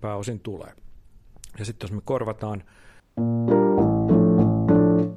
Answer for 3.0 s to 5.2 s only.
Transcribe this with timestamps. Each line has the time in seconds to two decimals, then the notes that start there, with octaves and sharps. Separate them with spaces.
3.17 A#2
3.48 G3 D4 F4 A#4
3.78 A1
4.08 A2 F3 A3 D4
4.38 A1
4.68 A2 F3 A3 D4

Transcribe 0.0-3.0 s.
pääosin tulee. Ja sitten jos me korvataan